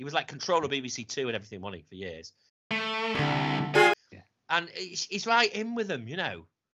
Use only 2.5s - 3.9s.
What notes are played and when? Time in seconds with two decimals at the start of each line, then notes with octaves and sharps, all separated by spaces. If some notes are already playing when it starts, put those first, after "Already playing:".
2.71 A3
3.15 C2 D3 G3
3.75 G3 F4 G#4 G#5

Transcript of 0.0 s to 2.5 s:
He was like controller BBC Two and everything, wasn't he, for years?